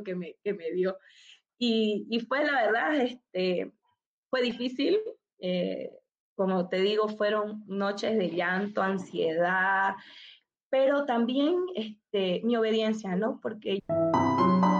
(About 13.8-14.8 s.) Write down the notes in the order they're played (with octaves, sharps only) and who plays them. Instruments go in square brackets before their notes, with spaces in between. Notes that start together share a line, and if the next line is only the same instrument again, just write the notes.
[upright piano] E3 E5
C3 B5
F#3 C6
D4 B5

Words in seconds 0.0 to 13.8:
que me, que me dio. Y, y fue la verdad, este, fue difícil, eh, como te digo, fueron noches de llanto, ansiedad, pero también este, mi obediencia, ¿no? Porque